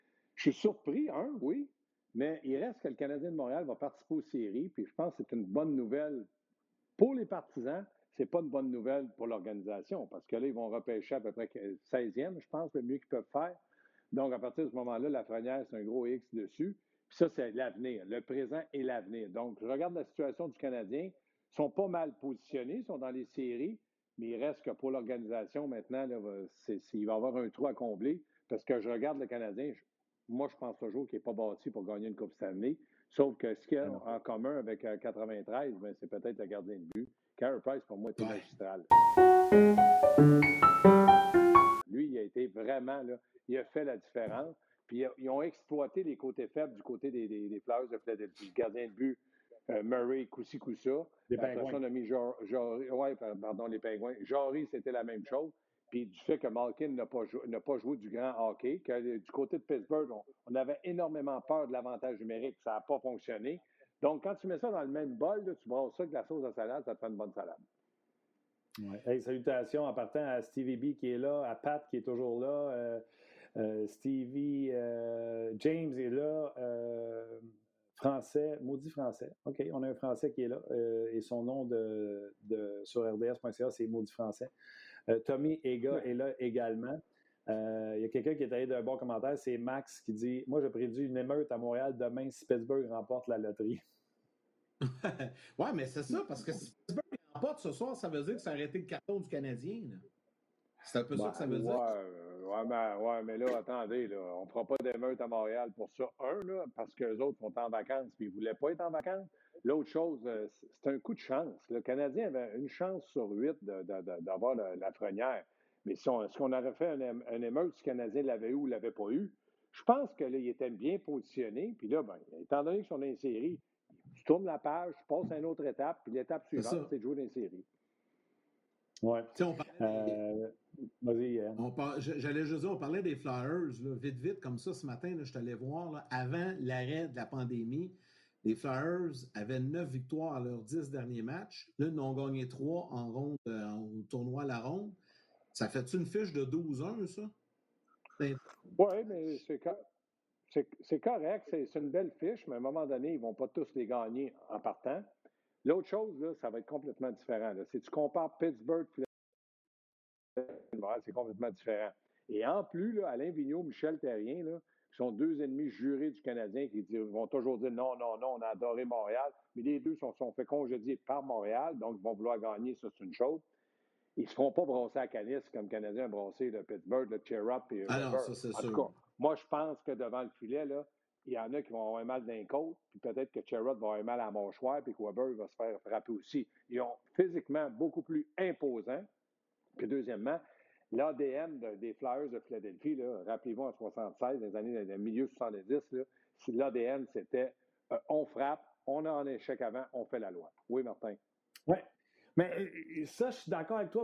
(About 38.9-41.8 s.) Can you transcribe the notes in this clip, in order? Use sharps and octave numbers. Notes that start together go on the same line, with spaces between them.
A#5
F#4
G#3
F#5
D5
D3
C#7
E6
G3
G5
F4
C#6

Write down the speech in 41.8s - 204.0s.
Lui, il a été vraiment, là, il a fait la différence. Puis ils ont exploité les côtés faibles du côté des, des, des Flowers de Philadelphie. Le gardien de but, euh, Murray, Koussi Koussa. Les Pingouins. On a mis ouais, pardon, les Pingouins. Jory, c'était la même chose. Puis du fait que Malkin n'a pas, pas, joué du grand hockey, que du côté de Pittsburgh, on, avait énormément peur de l'avantage numérique. Ça n'a pas fonctionné. Donc, quand tu mets ça dans le même bol, tu brasses ça avec la sauce à salade, ça te fait une bonne salade. Ouais. salutations en partant à Stevie B qui est là, à Pat qui est toujours là, euh, euh, Stevie, James est là, Français, maudit français. OK, on a un français qui est là euh, et son nom de, sur rds.ca, c'est maudit français. Euh, Tommy Ega est là également. Euh, il y a quelqu'un qui est allé d'un bon commentaire, c'est Max qui dit Moi, je prédis une émeute à Montréal demain si Pittsburgh remporte la loterie. ouais, mais c'est ça, parce que si Pittsburgh remporte ce soir, ça veut dire que ça a arrêté le carton du Canadien. C'est un peu ça que ça veut dire. Ouais, mais, ouais, mais là, attendez, là, on ne fera pas d'émeute à Montréal pour ça. Un, là, parce que les autres sont en vacances puis ils ne voulaient pas être en vacances. L'autre chose, euh, c'est un coup de chance. Le Canadien avait une chance sur huit d'avoir la, la, frenière. Mais si on, qu'on aurait fait un, un, émeute si le Canadien l'avait eu ou ne l'avait pas eu, je pense que là, il était bien positionné. Puis là, ben, étant donné qu'ils sont dans une série, tu tournes la page, tu passes à une autre étape, puis l'étape suivante, c'est de jouer dans une série. Ouais. On parlait Vas-y, J'allais juste dire, on parlait des Flyers, vite, vite, comme ça, ce matin, je t'allais voir, avant l'arrêt de la pandémie, les Flyers avaient neuf victoires à leurs dix derniers matchs. Là, ils ont gagné trois en ronde, euh, au tournoi à la ronde. Ça fait une fiche de 12-1, ça? Oui, mais c'est correct. C'est une belle fiche, mais à un moment donné, ils ne vont pas tous les gagner en partant. L'autre chose, là, ça va être complètement différent. Si tu compares Pittsburgh, c'est complètement différent. Et en plus, là, Alain Vigneault, Michel Terrien, là, qui sont deux ennemis jurés du Canadien qui vont toujours dire non, non, non, on a adoré Montréal, mais les deux sont, sont fait congédier par Montréal, donc ils vont vouloir gagner, ça c'est une chose. Ils ne se feront pas brosser à Canis comme le Canadien a brossé le Pittsburgh, le Cheer-Up et ah non, ça, c'est sûr. Cas, moi, je pense que devant le filet, là, il y en a qui vont avoir mal d'un côte, puis peut-être que Cheer-Up va avoir mal à la puis que Weber va se faire frapper aussi. Ils ont physiquement beaucoup plus imposants. Puis deuxièmement, L'ADN des Flyers de Philadelphie, rappelez-vous en 76, dans les années le milieu 70, l'ADN, c'était euh, on frappe, on a un échec avant, on fait la loi. Oui, Martin. Oui. Mais euh, ça, je suis d'accord avec toi.